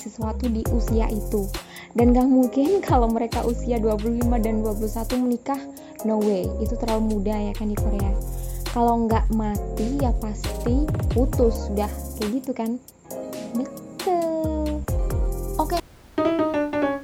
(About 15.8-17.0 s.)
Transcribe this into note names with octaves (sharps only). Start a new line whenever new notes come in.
D#4
E4
D#4
D4
D4
C#4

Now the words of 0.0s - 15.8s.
sesuatu di usia itu. Dan gak mungkin kalau mereka usia 25 dan 21 menikah no way. Itu terlalu muda ya kan di Korea kalau nggak mati ya pasti putus. Sudah kayak gitu kan. Betul. Oke